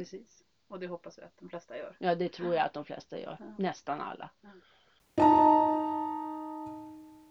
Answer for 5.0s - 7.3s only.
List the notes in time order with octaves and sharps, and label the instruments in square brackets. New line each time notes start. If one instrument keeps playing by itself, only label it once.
[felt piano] D#4 A5 A#5